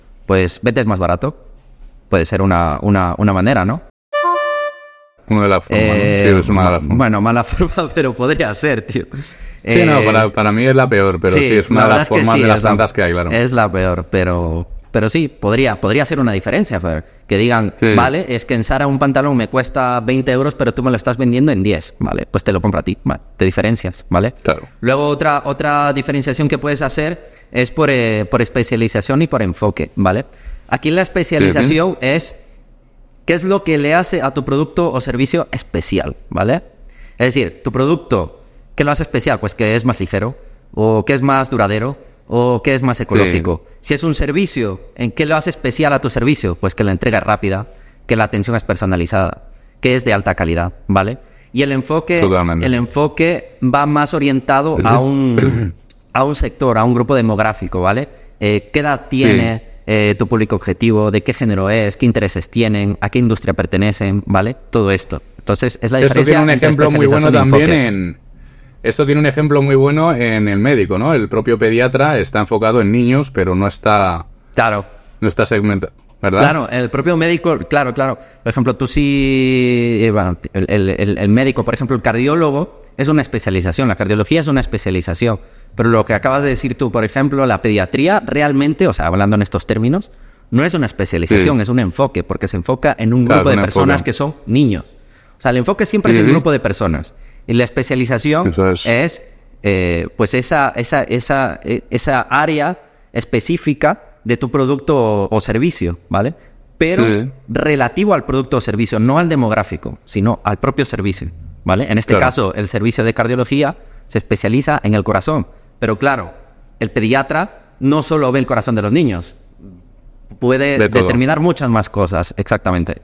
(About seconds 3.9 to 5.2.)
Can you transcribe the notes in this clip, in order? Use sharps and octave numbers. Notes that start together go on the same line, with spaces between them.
D5
F4
D5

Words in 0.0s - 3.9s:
Pues vete más barato. Puede ser una, una, una manera, ¿no?